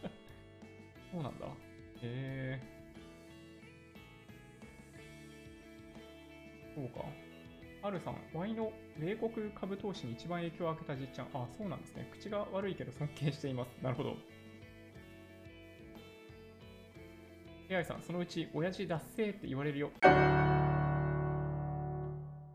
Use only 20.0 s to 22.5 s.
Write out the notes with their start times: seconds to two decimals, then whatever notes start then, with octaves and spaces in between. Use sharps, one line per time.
20.03 D1 D4 F#4 F#5 G6 C#7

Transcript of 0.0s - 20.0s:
そうなんだ。へえ。そうか。はるさん、ワイの米国株投資に一番影響を受けたじっちゃん。あ、そうなんですね。口が悪いけど尊敬しています。なるほど。AI さん、そのうち親父脱せって言われるよ。